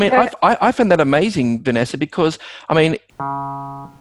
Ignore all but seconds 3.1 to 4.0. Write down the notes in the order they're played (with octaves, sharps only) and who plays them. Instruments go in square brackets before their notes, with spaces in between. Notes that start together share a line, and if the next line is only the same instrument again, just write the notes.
[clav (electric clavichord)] C#3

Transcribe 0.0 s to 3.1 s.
mean, I, I find that amazing, Vanesa, because I mean,